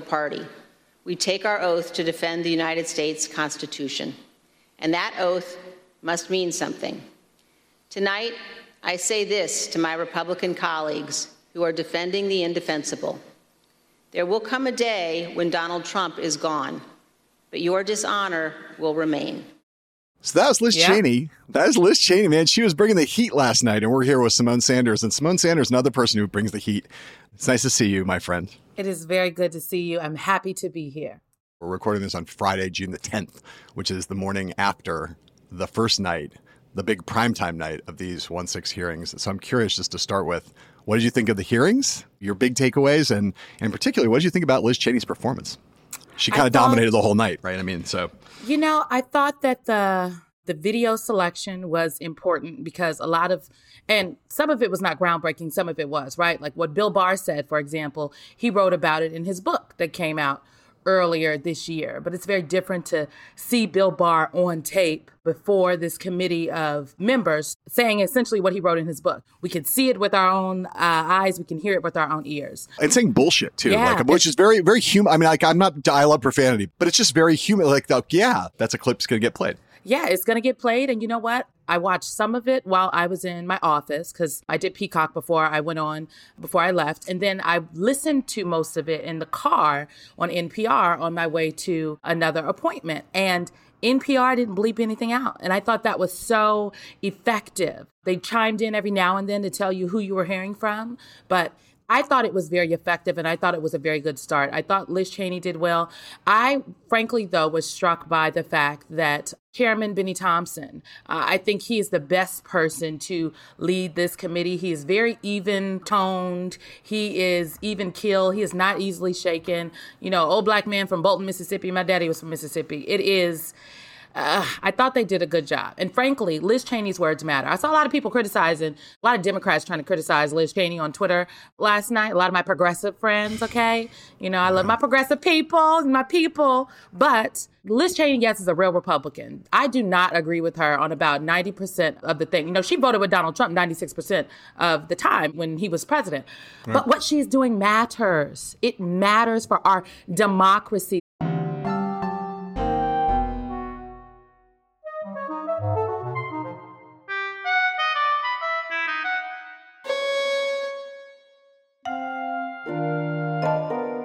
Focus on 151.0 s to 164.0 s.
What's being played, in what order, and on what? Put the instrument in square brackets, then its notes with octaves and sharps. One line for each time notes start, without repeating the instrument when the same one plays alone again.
[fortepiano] D2 C3 [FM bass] E3 [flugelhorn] F4
[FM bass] G3 [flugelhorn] G4 [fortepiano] F5 A5 E6
[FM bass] F#3 [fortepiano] A5
[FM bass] G1 [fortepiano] D#3 A#3 C4 [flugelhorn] G5
[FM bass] F1 [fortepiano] B2
[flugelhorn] F#4
[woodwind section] D#5
G3
C#5
D#4
E5
G#2
A4
F#4
B2
C6
D#4
F3
[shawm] G4
F#5
D#5
D5
B5
E5
E4
D#4
F#5
[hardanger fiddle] C#5
[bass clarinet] C4 [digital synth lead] F5 [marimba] F#5
[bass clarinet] D#3 [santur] D4 F4 A#4
[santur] C5 D5 B5 [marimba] D#5 A5
[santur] B3 A#4 F5